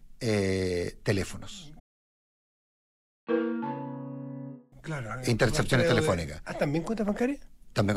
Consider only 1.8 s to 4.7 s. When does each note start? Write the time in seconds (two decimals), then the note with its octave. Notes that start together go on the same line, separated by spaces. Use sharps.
3.29 A#3 E4 A#4 B4
3.62 C#3 B3 A5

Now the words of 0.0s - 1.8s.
eh, teléfonos.